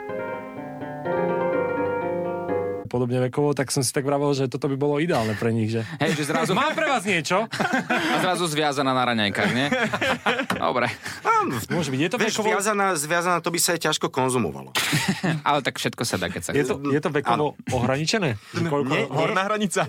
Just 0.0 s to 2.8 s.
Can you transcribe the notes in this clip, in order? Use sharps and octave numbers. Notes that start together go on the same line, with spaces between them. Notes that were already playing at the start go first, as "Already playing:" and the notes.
Already playing: C4 G#4
G#3 C5
A#4
C5
C4
D3
D3
F3 A#4
G4
G#4
A#3 G4
C5
G2 A#4
A#4
G2 G#4
A#4
F3
A#3
G2 G#4